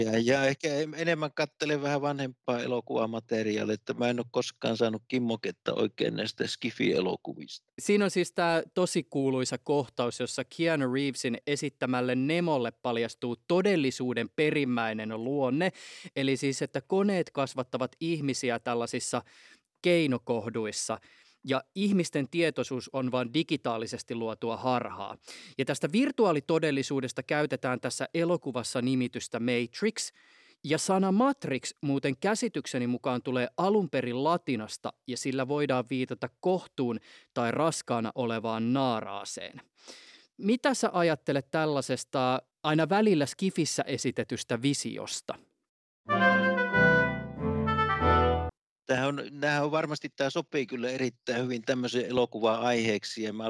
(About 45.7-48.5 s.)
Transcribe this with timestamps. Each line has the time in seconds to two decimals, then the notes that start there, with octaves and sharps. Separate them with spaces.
46.09 A2 G3 C4 F4 D5
46.20 C5
46.31 C5
46.42 C5
46.57 B4
46.72 D2 C3 E3 G3 B4
47.36 F2 D3 A3
47.67 A4
47.78 A4
47.89 G4
47.99 E2 B2 B3 D4 A4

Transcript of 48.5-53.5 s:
Tämähän on, nämähän on varmasti, tämä sopii kyllä erittäin hyvin tämmöisen elokuvan aiheeksi ja mä